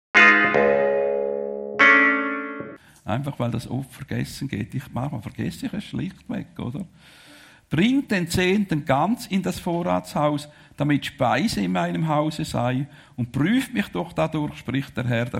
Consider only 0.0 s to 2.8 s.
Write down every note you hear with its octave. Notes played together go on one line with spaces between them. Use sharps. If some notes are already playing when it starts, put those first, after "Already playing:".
G#3 D#4 F4 B4 A5
C#2
A3 C#4 D4